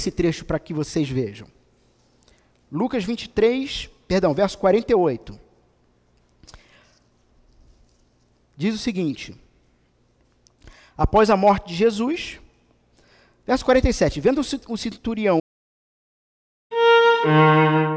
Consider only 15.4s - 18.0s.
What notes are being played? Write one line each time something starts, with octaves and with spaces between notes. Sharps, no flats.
A#4
D#3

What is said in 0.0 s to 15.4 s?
esse trecho para que vocês vejam. Lucas 23, perdão, verso 48. Diz o seguinte: Após a morte de Jesus, verso 47, vendo o centurião